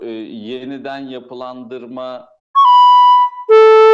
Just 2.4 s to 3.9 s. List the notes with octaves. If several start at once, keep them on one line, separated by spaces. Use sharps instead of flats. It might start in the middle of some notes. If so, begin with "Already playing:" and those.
C#6
B5
A4